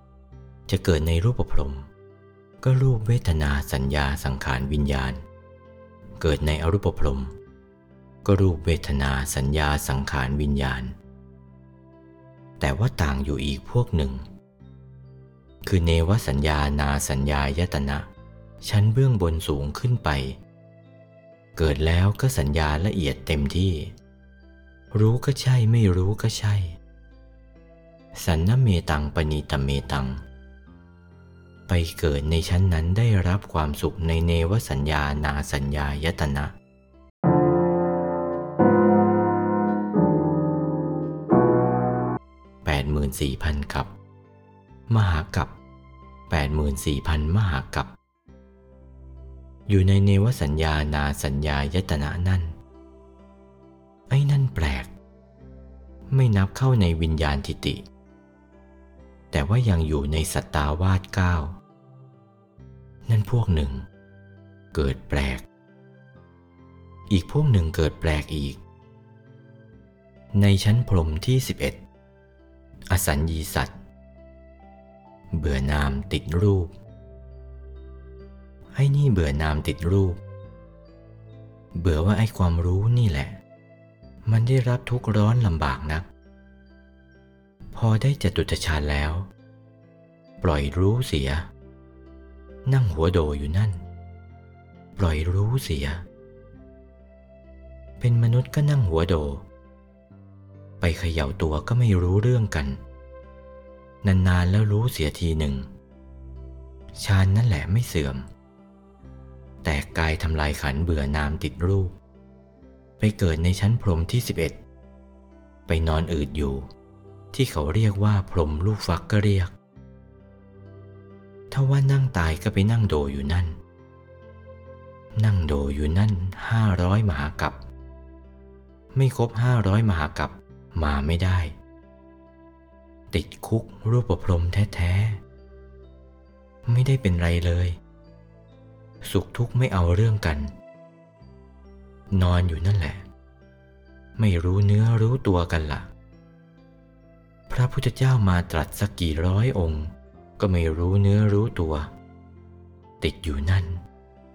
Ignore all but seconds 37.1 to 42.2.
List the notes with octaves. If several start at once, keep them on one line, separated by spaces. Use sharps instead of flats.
F2 D3 F3
G#2 F3 B3
F2 D#3 G3 D4 G#4
B1 B2 B3 F4 G#4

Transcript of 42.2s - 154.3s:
84,000กับ มหากับ 84,000 มหากับ อยู่ในเนวสัญญานาสัญญายตนะนั่นไอ้นั่นแปลกไม่นับเข้าในวิญญาณทิติว่ายังอยู่ในสัตาวาสเก้านั่นพวกหนึ่งเกิดแปลกอีกพวกหนึ่งเกิดแปลกอีกในชั้นพรมที่ 11 อสัญญีสัตว์ เบื่อนามติดรูปไอ้นี่เบื่อนามติดรูปเบื่อว่าไอ้ความรู้นี่แหละมันได้รับทุกข์ร้อนลำบากนักพอได้จตุตฌานแล้วปล่อยรู้เสียนั่งหัวโดอยู่นั่นปล่อยรู้เสียเป็นมนุษย์ก็นั่งหัวโดไปเขย่าตัวก็ไม่รู้เรื่องกันนานๆแล้วรู้เสียทีหนึ่งชานนั่นแหละไม่เสื่อมแต่กายทำลายขันเบื่อนามติดรูปไปเกิดในชั้นพรมที่ 11 ไปนอนอืดอยู่ ที่เขาเรียกว่าพรมลูกฟักก็เรียกถ้าว่านั่งตายก็ไปนั่งโดอยู่นั่นนั่งโดอยู่นั่นห้าร้อยมหากับไม่ครบห้าร้อยมหากับมาไม่ได้ติดคุกรูปประพรมแท้ๆ ไม่ได้เป็นไรเลยสุขทุกข์ไม่เอาเรื่องกันนอนอยู่นั่นแหละไม่รู้เนื้อรู้ตัวกันละ่ะพระพุทธเจ้ามาตรัสสักกี่ร้อยองค์ก็ไม่รู้เนื้อรู้ตัวติดอยู่นั่น